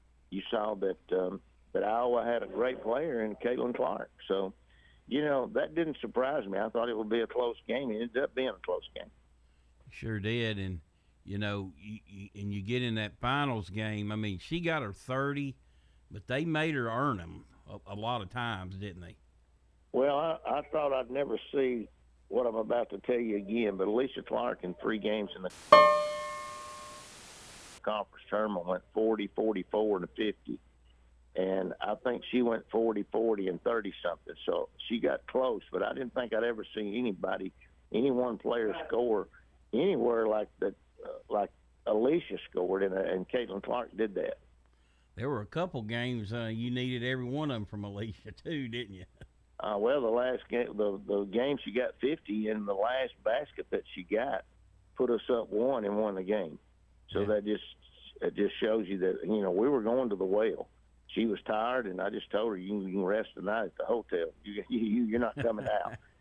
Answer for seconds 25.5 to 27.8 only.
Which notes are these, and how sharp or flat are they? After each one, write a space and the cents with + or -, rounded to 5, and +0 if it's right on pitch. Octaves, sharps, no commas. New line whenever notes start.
D5 +35 C6 +45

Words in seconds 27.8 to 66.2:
conference tournament went 40, 44, and 50. And I think she went 40, 40, and 30 something. So she got close, but I didn't think I'd ever see anybody, any one player score anywhere like that, uh, like Alysha scored, and, uh, and Caitlin Clark did that. There were a couple games uh, you needed every one of them from Alysha too, didn't you? Uh, well, the last game, the the game she got 50, and the last basket that she got put us up one and won the game. So Yeah. that just it just shows you that you know we were going to the well. She was tired, and I just told her you can, you can rest tonight at the hotel. You, you you're not coming out.